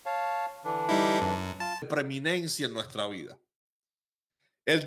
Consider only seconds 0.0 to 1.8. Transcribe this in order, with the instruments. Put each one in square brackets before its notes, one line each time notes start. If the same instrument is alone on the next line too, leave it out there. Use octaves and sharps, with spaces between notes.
[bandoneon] C#5 F5 A5
D3 E3 D4
[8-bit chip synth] G3 D#4 E4
F#2
[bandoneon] F4 [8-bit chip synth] A5